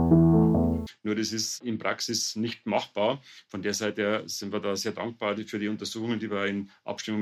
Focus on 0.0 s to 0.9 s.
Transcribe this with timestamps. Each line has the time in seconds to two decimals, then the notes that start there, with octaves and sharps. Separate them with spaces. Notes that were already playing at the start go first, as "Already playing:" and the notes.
Already playing: E2
0.11 E3
0.33 A3
0.54 E2